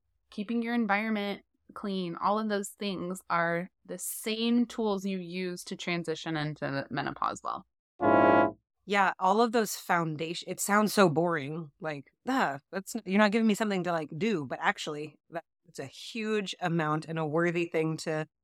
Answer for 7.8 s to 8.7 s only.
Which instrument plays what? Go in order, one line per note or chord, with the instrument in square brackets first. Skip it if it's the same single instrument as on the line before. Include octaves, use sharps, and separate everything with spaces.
[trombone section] A#1 G#2 C#4 E4 F4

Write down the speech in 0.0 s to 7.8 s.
keeping your environment clean, all of those things are the same tools you use to transition into menopause well.